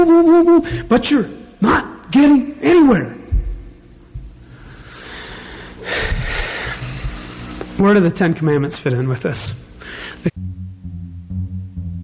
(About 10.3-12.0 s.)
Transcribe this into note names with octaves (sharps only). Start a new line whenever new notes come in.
F#2
F2
F#2
F2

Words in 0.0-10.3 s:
But you're not getting anywhere. Where do the Ten Commandments fit in with this? The